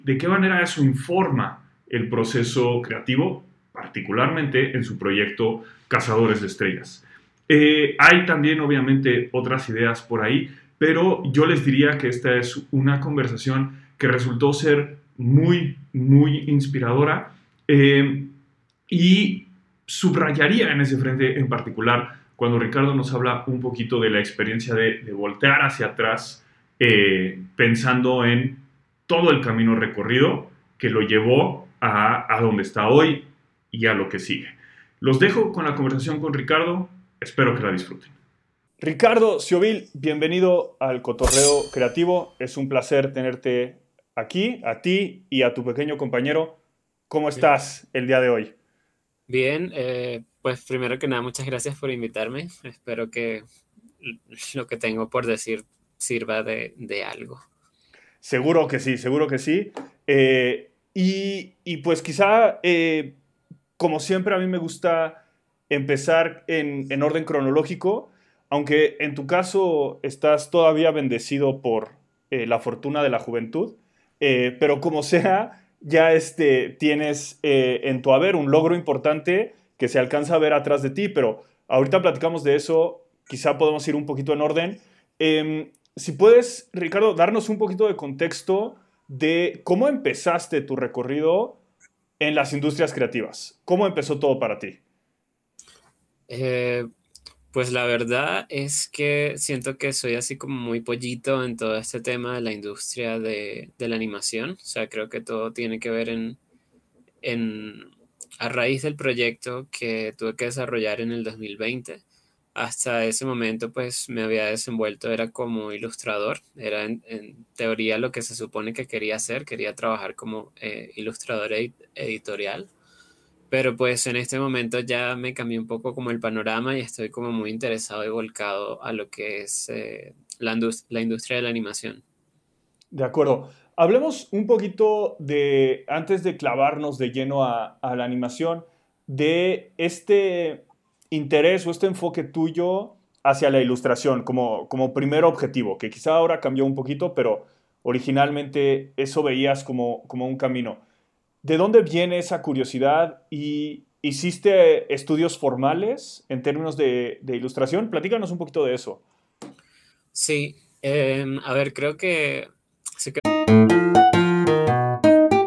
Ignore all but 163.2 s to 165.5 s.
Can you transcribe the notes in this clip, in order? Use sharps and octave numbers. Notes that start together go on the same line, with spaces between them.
D#4
A2
F3
F#5
F3
D#3
B2
D#4
G4